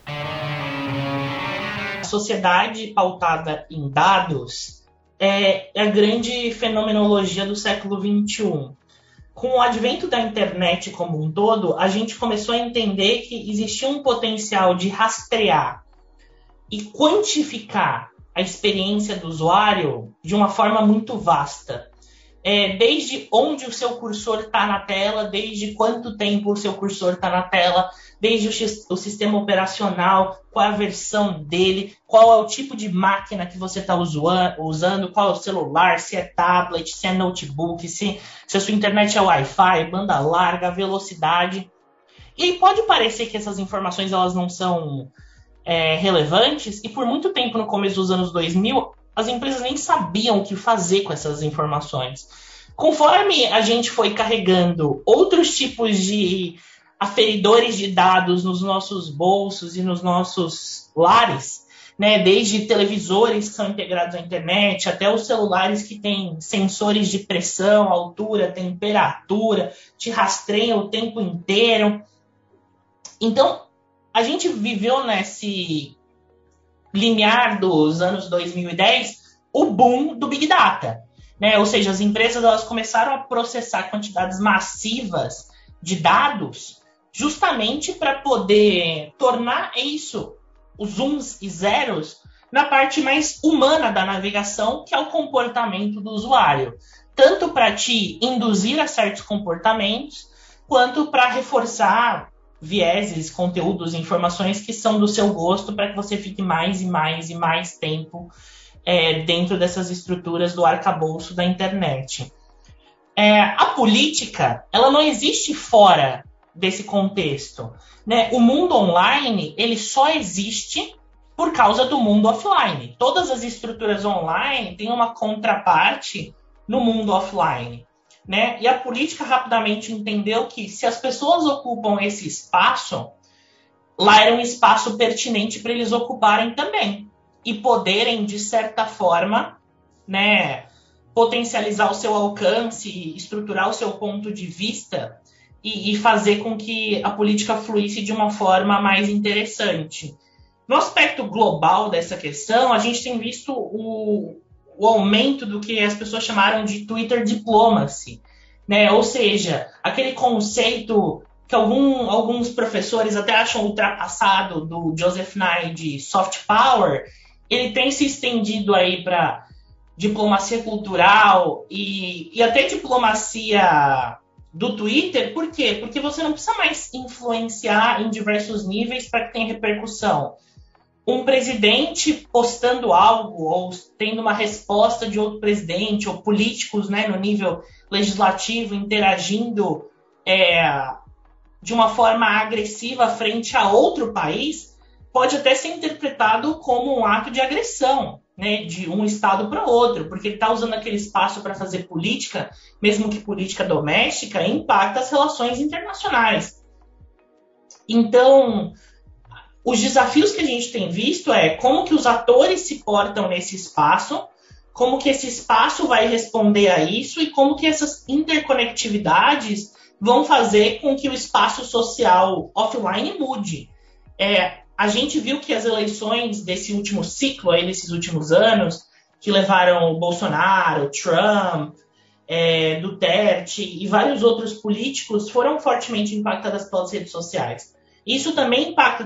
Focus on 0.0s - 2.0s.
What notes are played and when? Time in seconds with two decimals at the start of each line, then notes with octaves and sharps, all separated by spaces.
0.09 D3
0.25 D#3
0.43 D3
0.60 C#3
0.88 C3
0.93 C#3
1.18 C#3
1.27 D3
1.39 F#3
1.44 G3
1.60 G#3
1.78 G3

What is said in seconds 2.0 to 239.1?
sociedade pautada em dados é a grande fenomenologia do século XXI. Com o advento da internet como um todo, a gente começou a entender que existia um potencial de rastrear e quantificar a experiência do usuário de uma forma muito vasta é, desde onde o seu cursor está na tela, desde quanto tempo o seu cursor está na tela, desde o, o, sistema operacional, qual a versão dele, qual é o tipo de máquina que você está usando, qual é o celular, se é tablet, se é notebook, se, se a sua internet é Wi-Fi, banda larga, velocidade. E pode parecer que essas informações elas não são é, relevantes, e por muito tempo no começo dos anos 2000, as empresas nem sabiam o que fazer com essas informações. Conforme a gente foi carregando outros tipos de aferidores de dados nos nossos bolsos e nos nossos lares, né, desde televisores que são integrados à internet até os celulares que têm sensores de pressão, altura, temperatura, te rastreiam o tempo inteiro. Então, a gente viveu nesse linear dos anos 2010 o boom do Big Data. Né? Ou seja, as empresas elas começaram a processar quantidades massivas de dados justamente para poder tornar isso, os uns e zeros, na parte mais humana da navegação, que é o comportamento do usuário. Tanto para te induzir a certos comportamentos, quanto para reforçar vieses, conteúdos, informações que são do seu gosto para que você fique mais e mais e mais tempo é, dentro dessas estruturas do arcabouço da internet. É, a política, ela não existe fora desse contexto. Né? O mundo online, ele só existe por causa do mundo offline. Todas as estruturas online têm uma contraparte no mundo offline. Né? E a política rapidamente entendeu que se as pessoas ocupam esse espaço, lá era um espaço pertinente para eles ocuparem também e poderem, de certa forma, né, potencializar o seu alcance, estruturar o seu ponto de vista e, e, fazer com que a política fluísse de uma forma mais interessante. No aspecto global dessa questão, a gente tem visto o, o aumento do que as pessoas chamaram de Twitter diplomacy, né? Ou seja, aquele conceito que algum, alguns professores até acham ultrapassado do Joseph Nye de soft power, ele tem se estendido aí para diplomacia cultural e, e até diplomacia do Twitter, por quê? Porque você não precisa mais influenciar em diversos níveis para que tenha repercussão um presidente postando algo ou tendo uma resposta de outro presidente ou políticos né, no nível legislativo interagindo é, de uma forma agressiva frente a outro país pode até ser interpretado como um ato de agressão né, de um estado para outro, porque ele está usando aquele espaço para fazer política, mesmo que política doméstica, impacta as relações internacionais. Então, os desafios que a gente tem visto é como que os atores se portam nesse espaço, como que esse espaço vai responder a isso e como que essas interconectividades vão fazer com que o espaço social offline mude. É, a gente viu que as eleições desse último ciclo, aí, desses últimos anos, que levaram o Bolsonaro, Trump, é, Duterte e vários outros políticos, foram fortemente impactadas pelas redes sociais. Isso também impacta